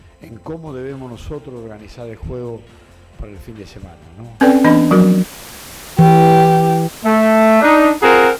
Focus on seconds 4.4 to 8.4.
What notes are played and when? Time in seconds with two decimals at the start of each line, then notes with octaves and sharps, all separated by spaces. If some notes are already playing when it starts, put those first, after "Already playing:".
4.41 C4 C#4 A4 B4 D5 G5
4.64 E3 B3 D4 D#5 B5
4.91 F3 F#3 F#4 A#4
5.99 E3 G4
7.05 A3
7.62 D4 D#4
8.02 C4 F4 G#4 A#4 F#5 A#5